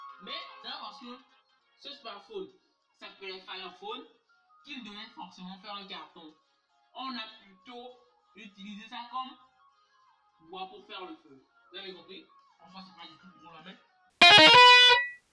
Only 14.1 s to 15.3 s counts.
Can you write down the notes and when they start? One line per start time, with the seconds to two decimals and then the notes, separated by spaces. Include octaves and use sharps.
14.22 F4
14.30 G#4
14.38 D#4
14.46 A#4
14.54 B4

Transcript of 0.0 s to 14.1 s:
Mais c'est parce que ce smartphone s'appelait Fire Phone qu'il devait forcément faire un carton. on a plutôt utilisé ça comme bois pour faire le feu. Vous avez compris? Enfin, c'est pas du tout pour la mettre.